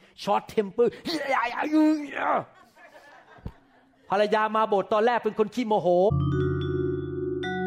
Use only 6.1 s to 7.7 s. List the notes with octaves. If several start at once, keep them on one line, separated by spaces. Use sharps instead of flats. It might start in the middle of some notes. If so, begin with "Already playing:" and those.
Already playing: F2 C#3 F3 C#4 D4
D#4
F#4
F4
F4
F#3 F#4